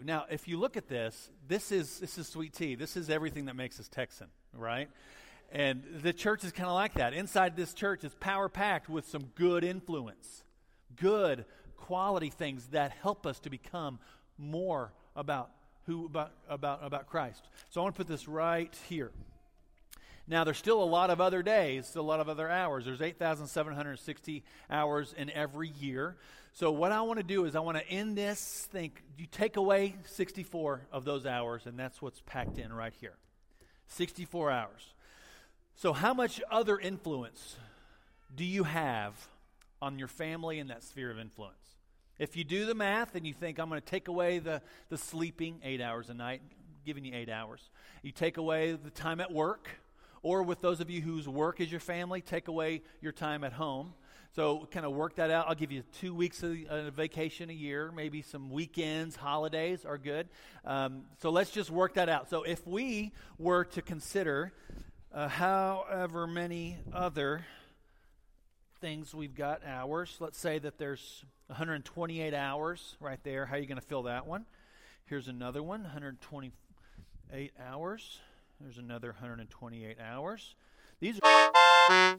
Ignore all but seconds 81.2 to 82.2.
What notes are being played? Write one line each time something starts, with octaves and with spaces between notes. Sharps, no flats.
D#4 A4 C#5
C5 F5 A5
F#3